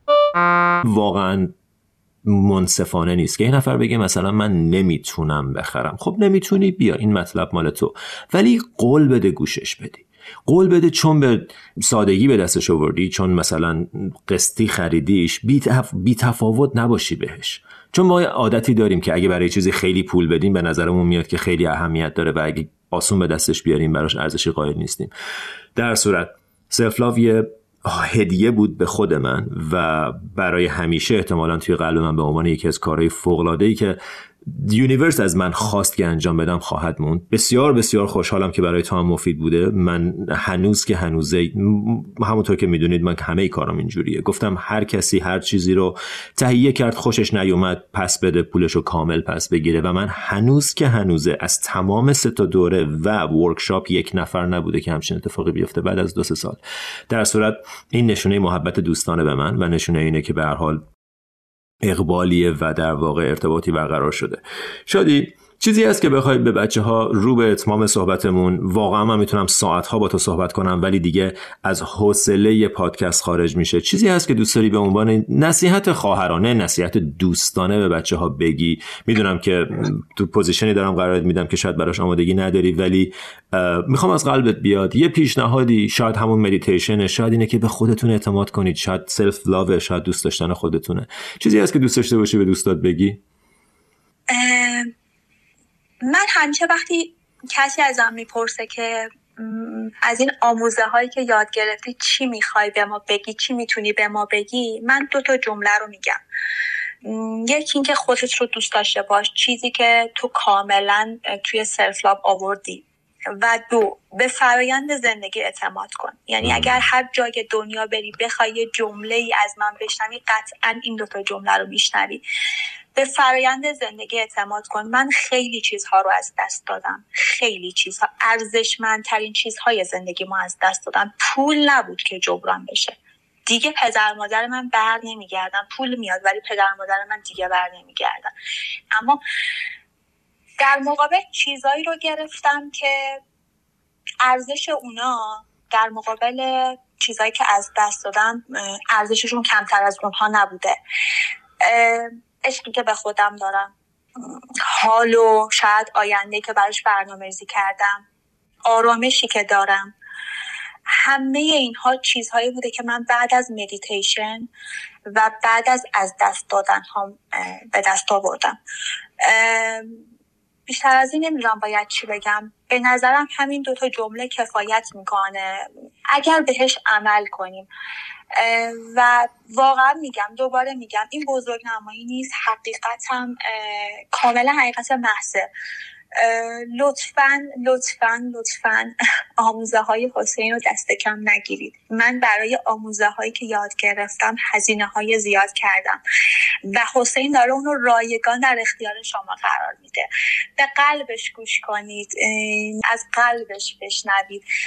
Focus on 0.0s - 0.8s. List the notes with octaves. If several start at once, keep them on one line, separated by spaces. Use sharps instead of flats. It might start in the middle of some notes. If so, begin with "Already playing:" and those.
D5
F3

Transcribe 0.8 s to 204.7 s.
واقعا منصفانه نیست که این نفر بگه مثلا من نمی‌تونم بخرم. خب نمی‌تونی بیا این مطلب مال تو. ولی قول بده گوشش بدی. قول بده چون به سادگی به دستش آوردی چون مثلا قسطی خریدیش بی, تفاوت نباشی بهش. چون ما عادتی داریم که اگه برای چیزی خیلی پول بدیم به نظرمون میاد که خیلی اهمیت داره و اگه آسون به دستش بیاریم براش ارزشی قائل نیستیم. در صورت self love یه هدیه بود به خود من و برای همیشه احتمالا توی قلب من به عنوان یکی از کارهای ای که universe از من خواست که انجام بدم خواهد موند. بسیار بسیار خوشحالم که برای تو هم مفید بوده. من هنوز که هنوزه همونطور که می‌دونید من همه کارم اینجوریه. گفتم هر کسی هر چیزی رو تهیه کرد خوشش نیومد پس بده پولش رو کامل پس بگیره. و من هنوز که هنوزه از تمام سه تا دوره و workshop یک نفر نبوده که همچین اتفاقی بیفته بعد از دو سه سال. در صورت این نشونه محبت دوستانه به من و نشونه اینه که به هر حال اقبالیه و در واقع ارتباطی برقرار شده. شادی چیزی هست که بخوای به بچه ها رو به اتمام صحبتمون واقعا من می‌تونم ساعت ها با تو صحبت کنم ولی دیگه از حوصله پادکست خارج میشه. چیزی هست که دوست داری به عنوان نصیحت خواهرانه نصیحت دوستانه به بچه ها بگی. می‌دونم که تو پوزیشنی دارم قرار میدم که شاید براش آمادگی نداری ولی می‌خوام از قلبت بیاد. یه پیشنهادی شاید همون مدیتیشن شاید اینه که به خودتون اعتماد کنید. شاید self love شاید دوست داشتن خودتونه. چیزی هست که دوست داشته باشی به دوستات بگی؟ من همیشه وقتی کسی ازم می‌پرسه که از این آموزه هایی که یاد گرفتی چی می‌خوای به ما بگی چی می‌تونی به ما بگی من دو تا جمله رو میگم. یکی اینکه خودت رو دوست داشته باش چیزی که تو کاملا توی سلف لاب آوردی. و دو به فرایند زندگی اعتماد کن. یعنی اگر هر جای دنیا بری بخوای یه جمله ای از من بشنوی قطعا این دوتا جمله رو میشنوی. به فرایند زندگی اعتماد کن. من خیلی چیزها رو از دست دادم. خیلی چیزها. ارزشمندترین چیزهای زندگی ما از دست دادم پول نبود که جبران بشه. دیگه پدر مادر من بر نمیگردن. پول میاد ولی پدر مادر من دیگه بر نمیگردن. اما در مقابل چیزایی رو گرفتم که ارزش اونا در مقابل چیزایی که از دست دادم ارزششون کمتر از اونها نبوده. عشقی که به خودم دارم. حال و شاید آینده که براش برنامه کردم. آرامشی که دارم. همه اینها چیزهایی بوده که من بعد از مدیتیشن و بعد از از دست دادن هم به دست آوردم. بیشتر از این نمی‌دونم باید چی بگم. به نظرم همین دوتا جمله کفایت می‌کنه. اگر بهش عمل کنیم. و واقعا میگم دوباره میگم این بزرگ نمایی نیست حقیقت هم کاملا حقیقت محضه. لطفا لطفا لطفا آموزه های حسین رو دست کم نگیرید. من برای آموزه هایی که یاد گرفتم هزینه های زیاد کردم و حسین داره اونو رایگان در اختیار شما قرار میده. به قلبش گوش کنید از قلبش بشنوید